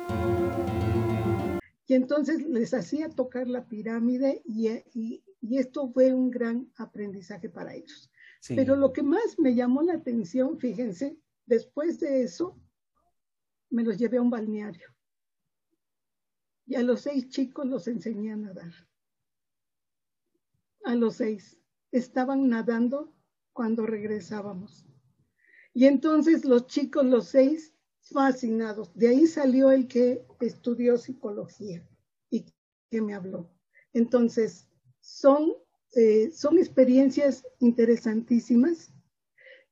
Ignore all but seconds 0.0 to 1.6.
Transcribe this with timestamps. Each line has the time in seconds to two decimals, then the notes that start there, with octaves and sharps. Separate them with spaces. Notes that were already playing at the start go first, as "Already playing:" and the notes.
Already playing: F4
0.09 A2
0.23 A2
0.38 C4
0.53 A2
0.66 A2 F4
0.81 A2
0.95 A2
1.09 A2
1.24 G3
1.39 D4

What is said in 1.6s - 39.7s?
Y entonces les hacía tocar la pirámide y, esto fue un gran aprendizaje para ellos. Pero lo que más me llamó la atención, fíjense, después de eso, me los llevé a un balneario. Y a los seis chicos los enseñé a nadar. A los seis. Estaban nadando cuando regresábamos. Y entonces los chicos, los seis, fascinados. De ahí salió el que estudió psicología y que me habló. Entonces, son, eh, son experiencias interesantísimas